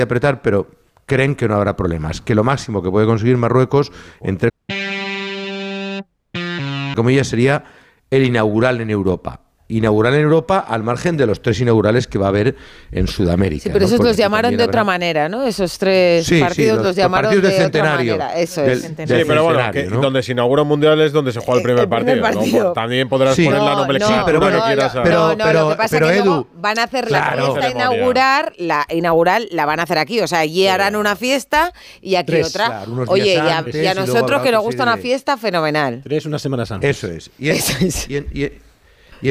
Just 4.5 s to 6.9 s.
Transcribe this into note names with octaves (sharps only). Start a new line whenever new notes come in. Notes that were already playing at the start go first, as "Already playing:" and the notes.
G3
F3
C#3